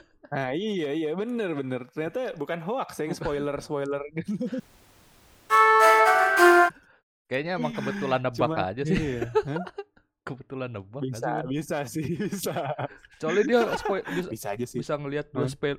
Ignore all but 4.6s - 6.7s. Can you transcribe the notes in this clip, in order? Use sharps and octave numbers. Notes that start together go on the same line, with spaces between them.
A4 C#6
E5
G4 F#5
F4